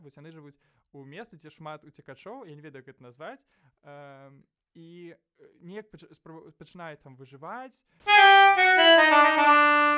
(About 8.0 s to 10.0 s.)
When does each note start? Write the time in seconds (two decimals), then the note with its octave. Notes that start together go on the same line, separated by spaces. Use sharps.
8.08 G#4
8.17 G4
8.57 F#4
8.78 E4
8.98 D#4
9.11 D4
9.24 D#4
9.37 D4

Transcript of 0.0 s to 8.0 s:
Вось яны жывуць у месцы дзе шмат уцекачоў я не ведаю это назваць. І неяк пачынае там выжываць